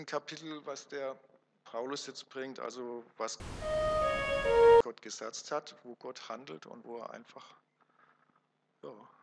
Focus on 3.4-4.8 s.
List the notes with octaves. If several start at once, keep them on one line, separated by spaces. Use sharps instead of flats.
D#5
C#5
A#4